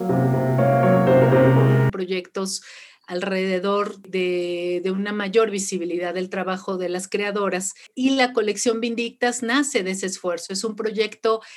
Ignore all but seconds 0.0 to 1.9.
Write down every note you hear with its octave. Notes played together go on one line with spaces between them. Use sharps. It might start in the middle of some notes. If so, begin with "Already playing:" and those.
Already playing: F#3 A#3
C3
C3
A#3 C#5
F#3 C#5
C3 C5
A#4
C3 C5
G#3 A#4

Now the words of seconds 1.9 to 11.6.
proyectos alrededor de, de, una mayor visibilidad del trabajo de las creadoras. Y la colección Vindictas nace de ese esfuerzo. Es un proyecto